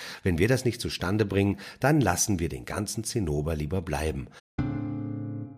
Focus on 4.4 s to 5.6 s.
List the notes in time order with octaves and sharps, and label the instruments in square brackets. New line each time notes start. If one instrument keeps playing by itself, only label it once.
[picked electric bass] A2 C#3 C4 D4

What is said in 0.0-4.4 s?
Wenn wir das nicht zustande bringen, dann lassen wir den ganzen Zinnober lieber bleiben.